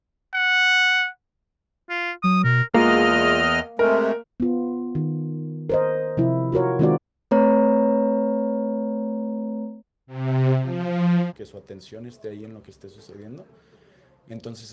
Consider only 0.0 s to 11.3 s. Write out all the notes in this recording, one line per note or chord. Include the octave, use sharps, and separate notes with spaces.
F#5
F4
F#3 D#6
B2 A#4
E2 G#3 A#3 F4 D#5 F6
C3 G#3 A3 A#4
B3 F4
D#3
A#4 C5 D#5
C3 F3 E4
F4 F#4 A#4 C#5
D#3 G#3 C4 F4 F#4 D5
A3 C4 B4 C#5 A#5
C3
F3